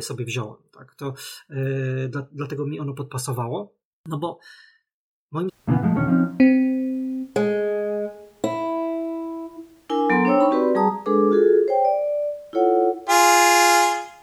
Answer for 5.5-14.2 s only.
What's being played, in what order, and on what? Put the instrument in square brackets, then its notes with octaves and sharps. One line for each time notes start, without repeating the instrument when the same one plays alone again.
[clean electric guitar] E2 A#2 C#3 E3 B3
G#2 F3 G#3 A3
B1 E2 D3 D#3 C#4 C#5
F3 C4 C#4 D#4
[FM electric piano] C4
[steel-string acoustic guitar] G#3
E4
[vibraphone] D4 E4 A#4 G#5
F#3 B3 A4 A#5 C6
D4 C5 C#5 G5 E6
D#4 B5 C#6
C4 F#4 G4 B4 D5 C6
G3 G#4 A5 A#5 D#6
G#3 D4 G#4 A4 B4 D6
F4 F#4 G#4 A4
C5 C#5 G5
D5
E4 F4 A4 C#5 F#5
[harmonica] F4 G#4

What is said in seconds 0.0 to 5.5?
sobie wziąłem. Tak? To, dla, dlatego mi ono podpasowało. No bo moim